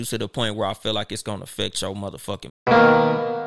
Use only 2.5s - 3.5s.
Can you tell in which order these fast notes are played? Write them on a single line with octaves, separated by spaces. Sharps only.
B2 A#3 D#3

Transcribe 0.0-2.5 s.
you to the point where I feel like it's gonna affect your motherfucking